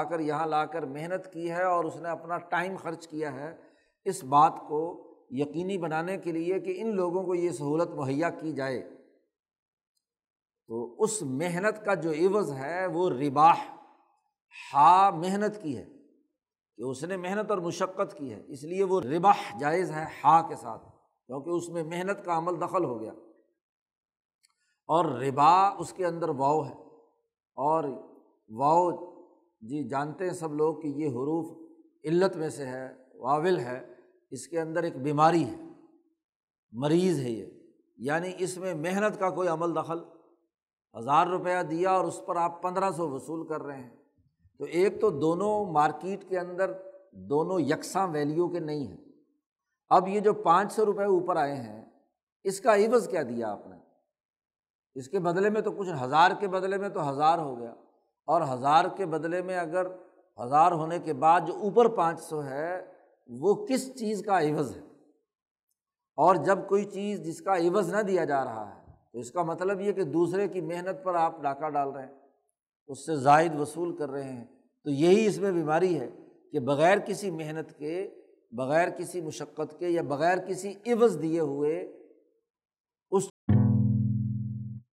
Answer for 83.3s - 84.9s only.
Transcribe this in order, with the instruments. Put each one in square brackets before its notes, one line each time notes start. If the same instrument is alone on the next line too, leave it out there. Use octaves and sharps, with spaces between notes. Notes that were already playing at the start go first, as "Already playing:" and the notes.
[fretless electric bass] G#2 B2